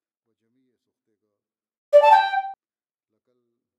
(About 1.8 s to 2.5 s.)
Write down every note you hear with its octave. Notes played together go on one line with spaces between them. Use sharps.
D5
A5
G5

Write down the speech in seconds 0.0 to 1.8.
وجميع سخطك